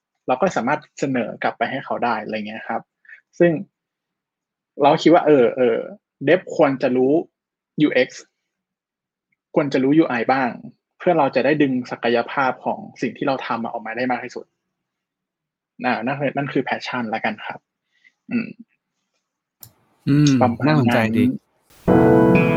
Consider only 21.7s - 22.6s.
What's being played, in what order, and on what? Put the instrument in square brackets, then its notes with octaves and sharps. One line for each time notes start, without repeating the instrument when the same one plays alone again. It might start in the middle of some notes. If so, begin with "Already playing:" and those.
[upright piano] C#2 B2 A3 E4 B4 [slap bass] F#3
[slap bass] E3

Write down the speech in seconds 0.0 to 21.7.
เราก็สามารถเสนอกลับไปให้เขาได้อะไรเงี้ยครับซึ่งเราคิดว่า เออเออเดฟควรจะรู้ UX ควรจะรู้ UI บ้าง เพื่อเราจะได้ดึงศักยภาพของสิ่งที่เราทำออกมาได้มากที่สุด น่านั่นคือนั่นคือ passion ละกันครับ อืมอืมประมาณน่าสนใจนั้นดี